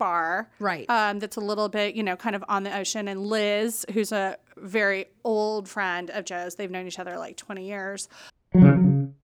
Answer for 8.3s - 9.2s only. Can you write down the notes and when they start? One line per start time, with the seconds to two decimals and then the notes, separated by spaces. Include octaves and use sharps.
8.54 F#3
8.62 C#3
8.69 E3
8.77 F#3
8.84 C#3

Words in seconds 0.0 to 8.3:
bar. Right. Um, that's a little bit, you know, kind of on the ocean. And Liz, who's a very old friend of Joe's, they've known each other like 20 years,